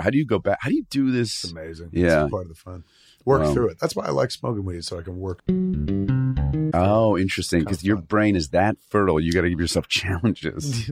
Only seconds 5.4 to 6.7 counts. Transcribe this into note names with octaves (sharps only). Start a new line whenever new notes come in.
F#3
D2
G2
C3
C#2
D#3